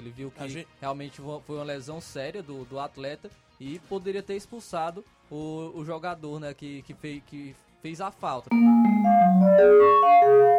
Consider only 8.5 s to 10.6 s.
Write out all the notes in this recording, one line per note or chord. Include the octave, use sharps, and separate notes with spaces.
A#3
G#5
G#3
F5
F#3
D5
G#4
C#6
F5
G#4
F5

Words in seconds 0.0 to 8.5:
Ele viu que gente... realmente foi uma lesão séria do, do atleta e poderia ter expulsado o, o jogador né, que, que, fez, que fez a falta.